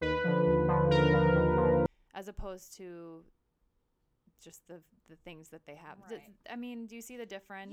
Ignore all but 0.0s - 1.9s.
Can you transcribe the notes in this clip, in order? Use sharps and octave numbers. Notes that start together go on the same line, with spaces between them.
D#2 B4
D3 F3
D#2
D3 F3
D#2 A#4
D3 F3
D#2
D3 F3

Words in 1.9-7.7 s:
as opposed to just the the things that they have. Right. I mean, do you see the difference?